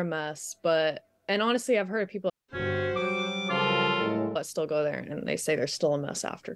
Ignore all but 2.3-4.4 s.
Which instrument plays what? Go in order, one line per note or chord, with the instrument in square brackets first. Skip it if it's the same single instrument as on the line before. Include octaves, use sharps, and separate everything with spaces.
[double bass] G1 [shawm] C#4 [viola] F#4 C5
[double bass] F#3 G3 [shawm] D6
[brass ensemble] C#3 F3 [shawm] F4 [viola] A4 A#4
[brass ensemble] A2 C#3 G#3